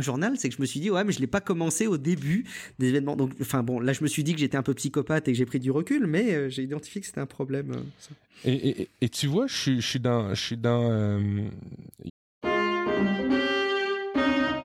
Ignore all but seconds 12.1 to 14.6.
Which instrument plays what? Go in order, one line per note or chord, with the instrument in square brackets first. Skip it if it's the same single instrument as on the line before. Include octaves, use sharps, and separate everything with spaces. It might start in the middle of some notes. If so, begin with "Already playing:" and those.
[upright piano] G#3 [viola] F4
[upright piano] G#3 [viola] G4
[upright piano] G3
C4
[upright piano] C#4 [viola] G4
[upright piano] C#4 [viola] D#4
[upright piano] C#4
C#4
D#4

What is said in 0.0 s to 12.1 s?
journal. C'est que je me suis dit, ouais, mais je l'ai pas commencé au début des événements. Donc, enfin bon, là je me suis dit que j'étais un peu psychopathe et que j'ai pris du recul, mais euh, j'ai identifié que c'était un problème. Euh, et, et, et, tu vois, je suis, je suis dans, je suis dans, euh,